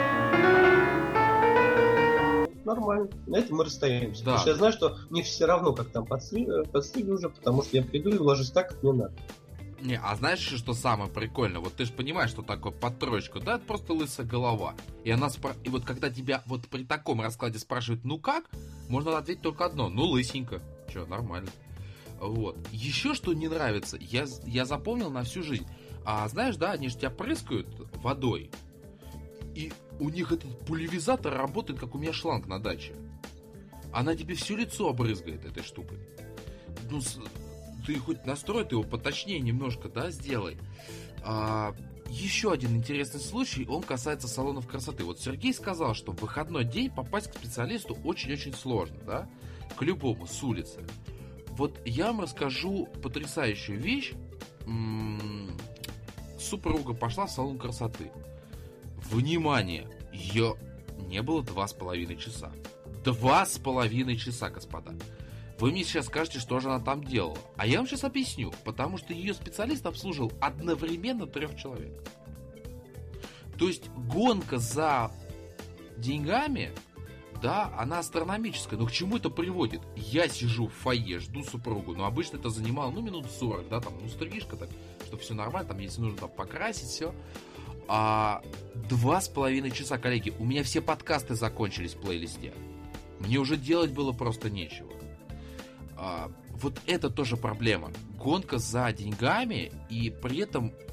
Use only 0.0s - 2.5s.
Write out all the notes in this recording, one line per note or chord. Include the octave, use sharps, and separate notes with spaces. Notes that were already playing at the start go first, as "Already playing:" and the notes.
Already playing: B1 C#4
A#2
E3 F4
F#4
C#2 F#4
F4
C#3
E3
A#1 A4
A4
A#2
A#4
B1 B4
A#2 A#4
D#3 A#4
D2 A#4